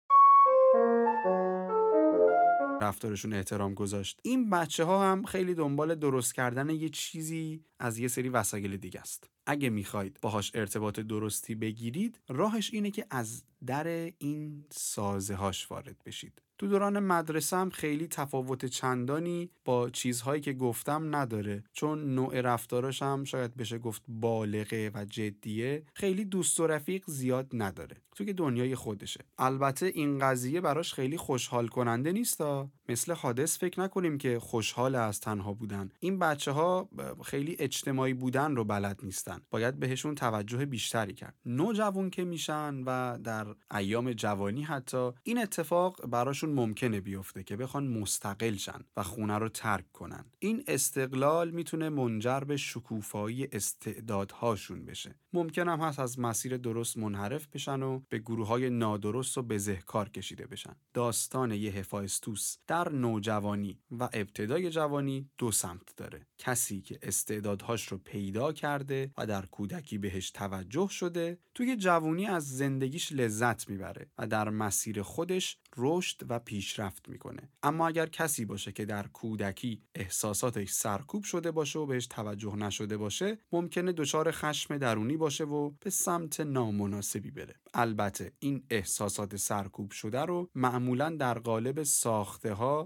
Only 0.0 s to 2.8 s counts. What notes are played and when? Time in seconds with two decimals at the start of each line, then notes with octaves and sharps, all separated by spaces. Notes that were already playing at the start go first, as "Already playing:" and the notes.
0.10 C#6
0.46 C5
0.73 A#3
1.06 A5
1.25 F#3
1.69 A4
1.92 D#4
2.12 F2
2.28 F5
2.59 C#4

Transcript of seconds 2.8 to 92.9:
رفتارشون احترام گذاشت. این بچه ها هم خیلی دنبال درست کردن یه چیزی از یه سری وسایل دیگه است. اگه می‌خواید باهاش ارتباط درستی بگیرید راهش اینه که از در این سازه هاش وارد بشید. تو دوران مدرسه هم خیلی تفاوت چندانی با چیزهایی که گفتم نداره. چون نوع رفتاراش هم شاید بشه گفت بالغه و جدیه خیلی دوست و رفیق زیاد نداره. تو که دنیای خودشه. البته این قضیه براش خیلی خوشحال کننده نیستا؟ مثل حادث فکر نکنیم که خوشحال از تنها بودن. این بچه ها خیلی اجتماعی بودن رو بلد نیستن. باید بهشون توجه بیشتری کرد. نوجوان که میشن و در ایام جوانی حتی این اتفاق براشون ممکنه بیفته که بخوان مستقل شن و خونه رو ترک کنن. این استقلال می‌تونه منجر به شکوفایی استعدادهاشون بشه. ممکن هم هست از مسیر درست منحرف بشن و به گروه های نادرست و بزهکار کشیده بشن. داستان یه هفایستوس در در نوجوانی و ابتدای جوانی دو سمت داره. کسی که استعدادهاش رو پیدا کرده و در کودکی بهش توجه شده توی جوانی از زندگیش لذت می‌بره و در مسیر خودش رشد و پیشرفت می‌کنه. اما اگر کسی باشه که در کودکی احساساتش سرکوب شده باشه و بهش توجه نشده باشه ممکنه دچار خشم درونی باشه و به سمت نامناسبی بره. البته این احساسات سرکوب شده رو معمولا در قالب ساخته ها